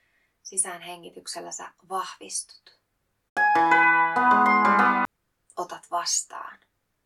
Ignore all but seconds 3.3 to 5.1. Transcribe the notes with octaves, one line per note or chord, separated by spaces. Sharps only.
G#5
E3
B4
B3
G#3
C6
G3
B3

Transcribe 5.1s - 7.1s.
otat vastaan